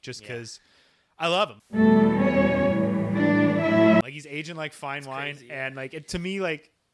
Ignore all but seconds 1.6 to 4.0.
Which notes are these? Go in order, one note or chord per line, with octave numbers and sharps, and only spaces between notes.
E2 B2 G3 A3 A4
C#4 C#5
A2 E3 G3
D4 D5
A2 F#3 A3 E4 E5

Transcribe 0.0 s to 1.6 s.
just because I love him.